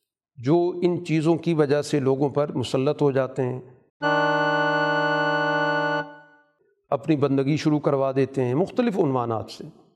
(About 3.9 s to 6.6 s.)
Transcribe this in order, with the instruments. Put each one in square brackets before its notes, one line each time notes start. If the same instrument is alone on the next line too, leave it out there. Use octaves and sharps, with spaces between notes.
[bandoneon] D#3 D4 F#6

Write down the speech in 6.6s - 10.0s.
اپنی بندگی شروع کروا دیتے ہیں، مختلف عنوانات سے۔